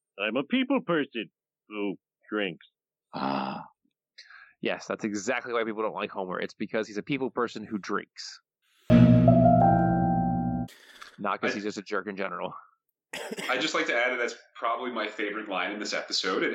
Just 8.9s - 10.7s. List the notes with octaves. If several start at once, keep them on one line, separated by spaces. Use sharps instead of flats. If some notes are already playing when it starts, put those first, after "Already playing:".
Already playing: B1 A#2 F3 D#5
E5
F5
G5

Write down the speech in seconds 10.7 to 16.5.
not because he's just a jerk in general. I just like to add that that's probably my favorite line in this episode, and,